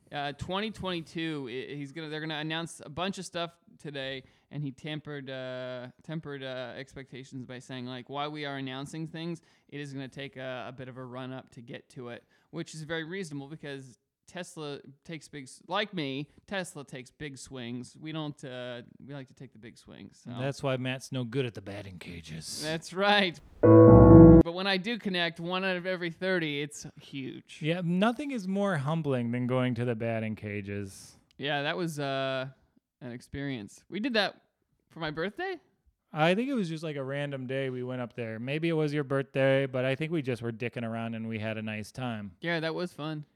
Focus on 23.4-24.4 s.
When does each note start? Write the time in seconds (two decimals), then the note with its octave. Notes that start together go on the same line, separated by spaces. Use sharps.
23.63 A2 B4
23.87 B1
24.10 E3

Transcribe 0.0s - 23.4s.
Uh, 2022, he's gonna they're gonna announce a bunch of stuff today, and he tempered uh, tempered uh, expectations by saying like while we are announcing things, it is gonna take a, a bit of a run up to get to it, which is very reasonable because Tesla takes big like me. Tesla takes big swings. We don't. Uh, we like to take the big swings. So. That's why Matt's no good at the batting cages. That's right.